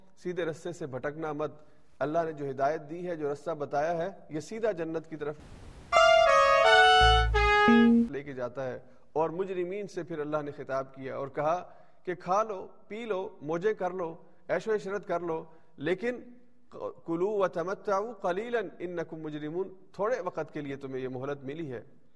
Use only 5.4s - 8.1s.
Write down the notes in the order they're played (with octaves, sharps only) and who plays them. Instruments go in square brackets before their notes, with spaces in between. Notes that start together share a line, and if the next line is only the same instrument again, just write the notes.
[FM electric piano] E5 D6 [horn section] F5
[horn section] C#5 D#5
A4 F#5
[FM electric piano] A1
[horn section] G#4
[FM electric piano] A#3